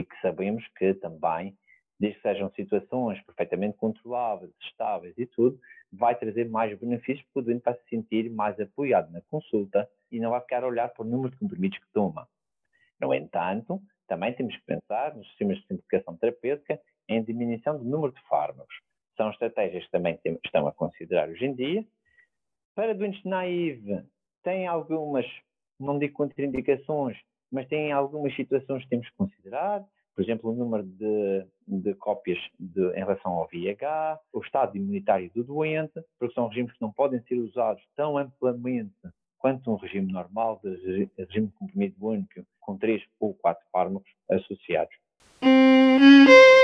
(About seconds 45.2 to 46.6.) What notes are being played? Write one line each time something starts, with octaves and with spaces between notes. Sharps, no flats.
C4
C#4
C5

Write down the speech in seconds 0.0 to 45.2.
que sabemos que também, desde que sejam situações perfeitamente controláveis, estáveis e tudo, vai trazer mais benefícios porque o doente vai se sentir mais apoiado na consulta e não vai ficar a olhar para o número de comprimidos que toma. No entanto, também temos que pensar nos sistemas de simplificação terapêutica em diminuição do número de fármacos. São estratégias que também estão a considerar hoje em dia para doentes naive, tem algumas, não digo contraindicações, mas tem algumas situações que temos que considerar, por exemplo, o número de, de cópias de, em relação ao VIH, o estado imunitário do doente, porque são regimes que não podem ser usados tão amplamente quanto um regime normal de regime comprimido único com três ou quatro fármacos associados.